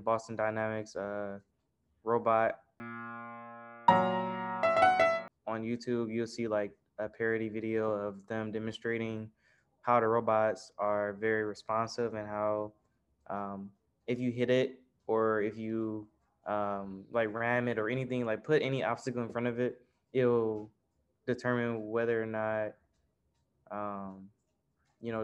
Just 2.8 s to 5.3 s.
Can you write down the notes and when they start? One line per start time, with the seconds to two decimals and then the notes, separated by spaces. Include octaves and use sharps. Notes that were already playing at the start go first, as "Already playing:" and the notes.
Already playing: A#2
3.88 A#2 F#3 A#5
4.63 E5
4.77 E5
4.82 F#5
5.00 E5